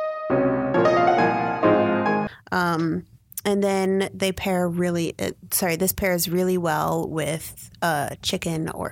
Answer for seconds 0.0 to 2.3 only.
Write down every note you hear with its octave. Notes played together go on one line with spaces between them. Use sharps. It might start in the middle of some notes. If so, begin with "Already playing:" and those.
Already playing: D#5
C#2 C3 F#3 C#4
C2 A#2 F3 C#5
D#5
F5
F#5
C2 A#2 F3 G#5
G#2 F3 G#3 C4 D#4
D#3 G#3 G#5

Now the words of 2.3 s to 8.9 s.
Um, and then they pair really, uh, sorry, this pairs really well with uh, chicken or